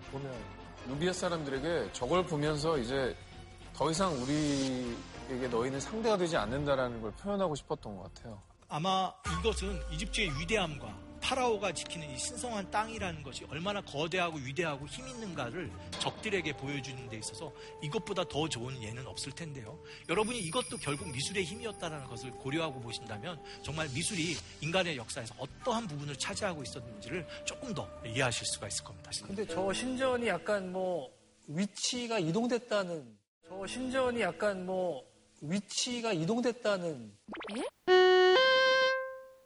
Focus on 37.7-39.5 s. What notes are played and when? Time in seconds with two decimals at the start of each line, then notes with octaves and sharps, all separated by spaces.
37.89 F#4
38.36 C5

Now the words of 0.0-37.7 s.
보면 누비아 사람들에게 저걸 보면서 이제 더 이상 우리에게 너희는 상대가 되지 않는다라는 걸 표현하고 싶었던 것 같아요. 아마 이것은 이집트의 위대함과 파라오가 지키는 이 신성한 땅이라는 것이 얼마나 거대하고 위대하고 힘 있는가를 적들에게 보여주는 데 있어서 이것보다 더 좋은 예는 없을 텐데요. 여러분이 이것도 결국 미술의 힘이었다는 것을 고려하고 보신다면 정말 미술이 인간의 역사에서 어떠한 부분을 차지하고 있었는지를 조금 더 이해하실 수가 있을 겁니다. 근데 저 신전이 약간 뭐 위치가 이동됐다는 저 신전이 약간 뭐 위치가 이동됐다는